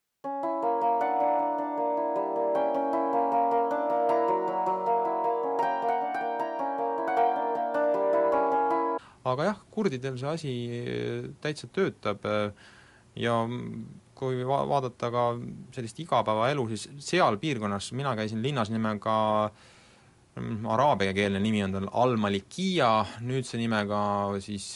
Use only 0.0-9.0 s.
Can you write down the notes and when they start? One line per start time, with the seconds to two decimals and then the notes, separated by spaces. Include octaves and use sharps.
0.24 C#4
0.43 E4
0.62 A#3
0.81 A#3
1.01 D4 F#5
1.20 D4
1.39 D4
1.58 D4
1.77 A#3
1.97 E4
2.16 G3
2.36 A#3
2.55 C#4 G5
2.74 C#4
2.93 E4
3.13 A#3
3.32 A#3
3.51 A#3
3.71 D4
3.90 A#3
4.09 E4 A#5
4.28 F#3
4.48 F#3
4.66 F#3
4.86 A#3
5.05 E4
5.24 A#3
5.43 C#4
5.59 A#3 G5 A#5
5.82 A#3
5.88 F#5
6.01 D4
6.14 G5
6.21 A#3
6.39 E4 A#5
6.59 C#4
6.78 A#3
6.98 E4
7.08 F#5
7.17 A#3 G5
7.36 D4
7.55 A#3
7.74 D4
7.94 G3
8.13 E4
8.32 C#4
8.52 C#4
8.70 E4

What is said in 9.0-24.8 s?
aga jah, kurdidel see asi äh, täitsa töötab äh, ja kui va-, vaadata ka sellist igapäevaelu, siis seal piirkonnas, mina käisin linnas nimega mm, araabiakeelne nimi on tal Al-Malikia, nüüdse nimega siis